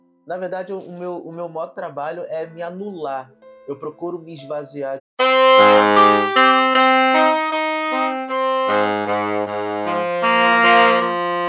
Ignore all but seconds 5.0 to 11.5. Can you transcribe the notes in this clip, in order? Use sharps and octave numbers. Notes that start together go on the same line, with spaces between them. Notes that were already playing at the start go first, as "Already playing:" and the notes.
C4
G#2
G4
C4
C4
D#4
D#4
C4
C4
G#2
G#2
G#2
F3
A#3
F3
F3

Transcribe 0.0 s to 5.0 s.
Na verdade, o meu, o meu modo de trabalho é me anular. Eu procuro me esvaziar